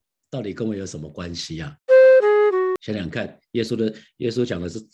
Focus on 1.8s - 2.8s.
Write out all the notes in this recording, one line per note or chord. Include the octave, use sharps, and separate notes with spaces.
C5
G#4
F#4